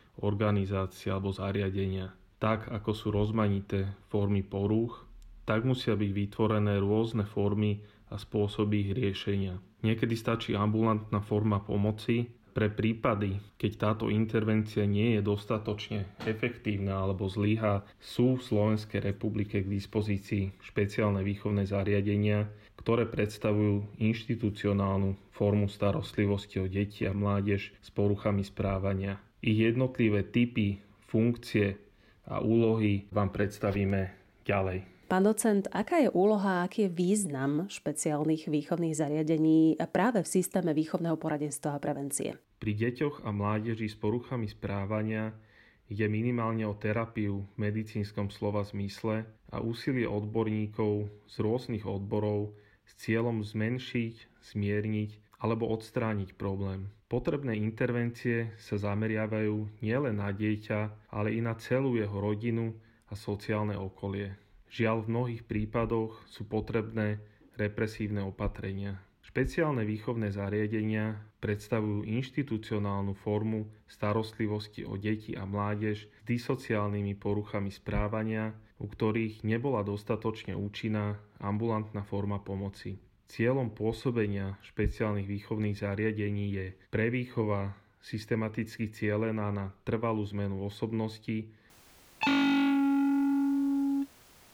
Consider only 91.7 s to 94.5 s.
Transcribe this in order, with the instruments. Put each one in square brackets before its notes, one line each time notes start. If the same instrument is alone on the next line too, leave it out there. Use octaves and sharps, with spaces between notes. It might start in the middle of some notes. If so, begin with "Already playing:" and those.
[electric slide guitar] C#4 A5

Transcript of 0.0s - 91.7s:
organizácie alebo zariadenia. Tak ako sú rozmanité formy porúch, tak musia byť vytvorené rôzne formy a spôsoby ich riešenia. Niekedy stačí ambulantná forma pomoci pre prípady, keď táto intervencia nie je dostatočne efektívna alebo zlyha, sú v Slovenskej republike k dispozícii špeciálne výchovné zariadenia, ktoré predstavujú inštitucionálnu formu starostlivosti o deti a mládež s poruchami správania. Ich jednotlivé typy, funkcie a úlohy vám predstavíme ďalej. Pán docent, aká je úloha, aký je význam špeciálnych výchovných zariadení práve v systéme výchovného poradenstva a prevencie? Pri deťoch a mládeži s poruchami správania ide minimálne o terapiu v medicínskom slova zmysle a úsilie odborníkov z rôznych odborov s cieľom zmenšiť, zmierniť alebo odstrániť problém. Potrebné intervencie sa zameriavajú nielen na dieťa, ale i na celú jeho rodinu a sociálne okolie. Žiaľ v mnohých prípadoch sú potrebné represívne opatrenia. Špeciálne výchovné zariadenia predstavujú inštitucionálnu formu starostlivosti o deti a mládež s disociálnymi poruchami správania, u ktorých nebola dostatočne účinná ambulantná forma pomoci. Cieľom pôsobenia špeciálnych výchovných zariadení je prevýchova systematicky cielená na trvalú zmenu osobnosti,